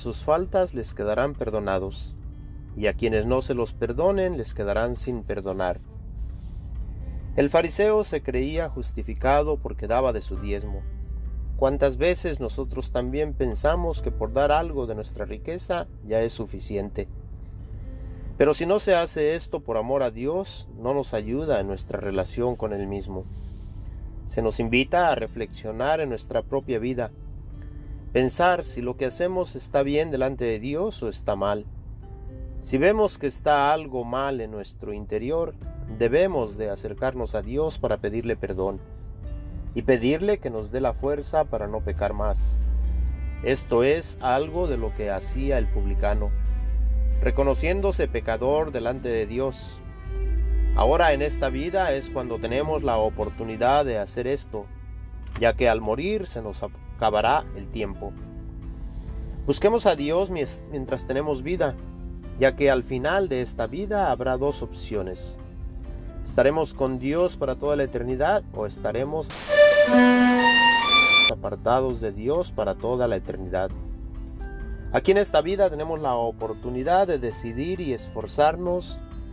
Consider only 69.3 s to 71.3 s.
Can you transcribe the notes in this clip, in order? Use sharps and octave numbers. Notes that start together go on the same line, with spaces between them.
D5
B3
A#5
D6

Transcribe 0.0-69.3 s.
sus faltas les quedarán perdonados, y a quienes no se los perdonen les quedarán sin perdonar. El fariseo se creía justificado porque daba de su diezmo. ¿Cuántas veces nosotros también pensamos que por dar algo de nuestra riqueza ya es suficiente? Pero si no se hace esto por amor a Dios, no nos ayuda en nuestra relación con Él mismo. Se nos invita a reflexionar en nuestra propia vida, Pensar si lo que hacemos está bien delante de Dios o está mal. Si vemos que está algo mal en nuestro interior, debemos de acercarnos a Dios para pedirle perdón y pedirle que nos dé la fuerza para no pecar más. Esto es algo de lo que hacía el publicano, reconociéndose pecador delante de Dios. Ahora en esta vida es cuando tenemos la oportunidad de hacer esto, ya que al morir se nos acabará el tiempo. Busquemos a Dios mientras tenemos vida, ya que al final de esta vida habrá dos opciones. ¿Estaremos con Dios para toda la eternidad o estaremos